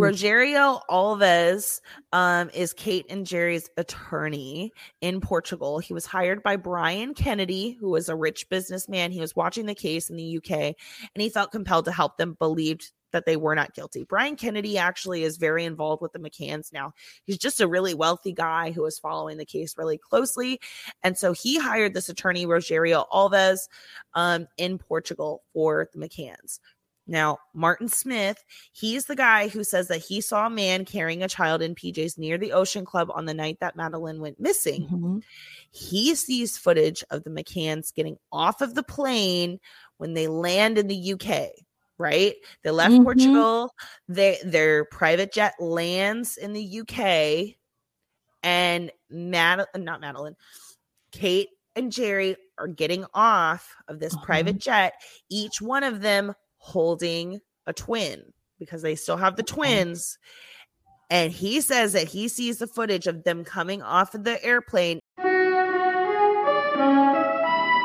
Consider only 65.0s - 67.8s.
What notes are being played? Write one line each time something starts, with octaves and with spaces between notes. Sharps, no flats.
F#4
F#4
G#4
D5
C#4
E5
B5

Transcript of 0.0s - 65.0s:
Rogerio Alves um, is Kate and Gerry's attorney in Portugal. He was hired by Brian Kennedy, who was a rich businessman. He was watching the case in the UK, and he felt compelled to help them. Believed that they were not guilty. Brian Kennedy actually is very involved with the McCanns now. He's just a really wealthy guy who is following the case really closely, and so he hired this attorney Rogerio Alves um, in Portugal for the McCanns. Now, Martin Smith, he's the guy who says that he saw a man carrying a child in PJs near the Ocean Club on the night that Madeleine went missing. Mhm. He sees footage of the McCanns getting off of the plane when they land in the UK, right? They left Mhm. Portugal, they, their private jet lands in the UK, and Mad- not Madeleine, Kate and Gerry are getting off of this Uh-huh. private jet, each one of them holding a twin because they still have the oh, twins. And he says that he sees the footage of them coming off of the airplane,